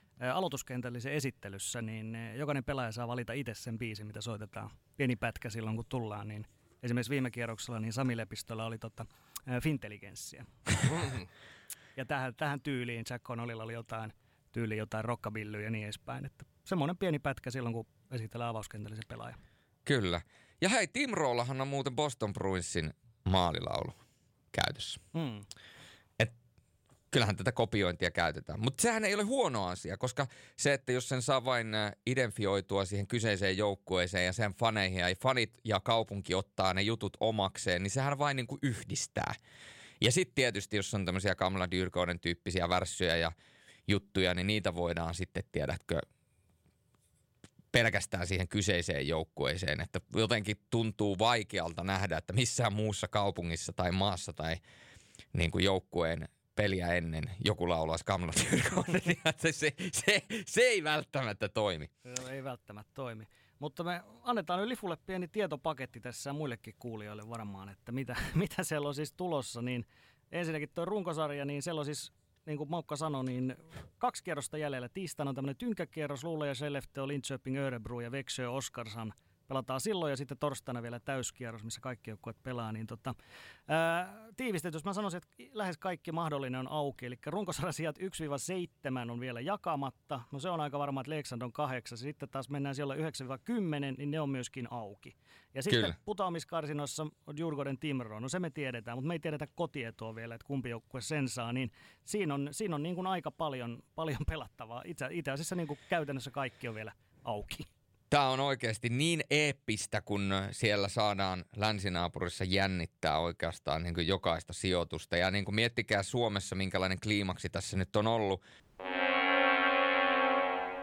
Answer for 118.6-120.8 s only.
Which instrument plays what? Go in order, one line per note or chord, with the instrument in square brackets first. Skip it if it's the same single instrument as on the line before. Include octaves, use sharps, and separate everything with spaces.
[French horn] F#2 [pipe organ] C4 C#4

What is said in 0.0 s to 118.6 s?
aloituskentällisen esittelyssä, niin jokainen pelaaja saa valita itse sen biisin, mitä soitetaan. Pieni pätkä silloin, kun tullaan, niin esimerkiksi viime kierroksella niin Sami Lepistöllä oli tota, fintelligenssiä. ja tähän, tähän tyyliin Jack Connellilla oli jotain tyyliin jotain rockabillyä ja niin edespäin. Että semmoinen pieni pätkä silloin, kun esitellään avauskentällisen pelaaja. Kyllä. Ja hei, Tim Rollahan on muuten Boston Bruinsin maalilaulu käytössä. Mm kyllähän tätä kopiointia käytetään. Mutta sehän ei ole huono asia, koska se, että jos sen saa vain äh, identifioitua siihen kyseiseen joukkueeseen ja sen faneihin ja fanit ja kaupunki ottaa ne jutut omakseen, niin sehän vain niin kuin yhdistää. Ja sitten tietysti, jos on tämmöisiä Kamala Dyrkouden tyyppisiä värssyjä ja juttuja, niin niitä voidaan sitten, tiedätkö, pelkästään siihen kyseiseen joukkueeseen. Että jotenkin tuntuu vaikealta nähdä, että missään muussa kaupungissa tai maassa tai niin kuin joukkueen peliä ennen joku laulaisi Kamla se, se, se, se ei välttämättä toimi. Se ei välttämättä toimi. Mutta me annetaan nyt Lifulle pieni tietopaketti tässä muillekin kuulijoille varmaan, että mitä, mitä siellä on siis tulossa. Niin ensinnäkin tuo runkosarja, niin siellä on siis niin kuin Maukka sanoi, niin kaksi kierrosta jäljellä. Tiistaina on tämmöinen tynkäkierros, Luule ja Skellefteå, Linköping, Örebro ja Växjö, Oskarshamn– pelataan silloin ja sitten torstaina vielä täyskierros, missä kaikki joukkueet pelaa. Niin tota, ää, jos mä sanoisin, että lähes kaikki mahdollinen on auki. Eli runkosarjasijat 1-7 on vielä jakamatta. No se on aika varma, että Leksand on kahdeksan. Sitten taas mennään siellä 9-10, niin ne on myöskin auki. Ja sitten Kyllä. putoamiskarsinoissa on Jurgoden Timro. No se me tiedetään, mutta me ei tiedetä kotietoa vielä, että kumpi joukkue sen saa. Niin siinä on, siinä on niin kuin aika paljon, paljon pelattavaa. Itse, itse asiassa niin kuin käytännössä kaikki on vielä auki. Tämä on oikeasti niin eeppistä, kun siellä saadaan länsinaapurissa jännittää oikeastaan niin kuin jokaista sijoitusta. Ja niin kuin miettikää Suomessa, minkälainen kliimaksi tässä nyt on ollut,